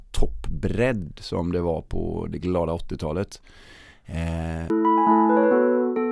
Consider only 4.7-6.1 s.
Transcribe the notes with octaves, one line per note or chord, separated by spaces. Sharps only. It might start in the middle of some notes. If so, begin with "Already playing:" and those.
Already playing: A3 E4 A4
B5
G#5
A3 E4 A4 A5
B4
C#5
B4
B3 F#4 A4
B3 A4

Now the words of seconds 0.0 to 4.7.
toppbredd som det var på det glada 80-talet. Eh,